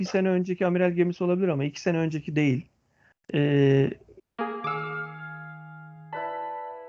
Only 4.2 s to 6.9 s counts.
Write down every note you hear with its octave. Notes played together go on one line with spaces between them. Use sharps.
A#3 G#4
D#3 G#4 F5 D6 E6 C#7
E4 B4 D5 A5 B5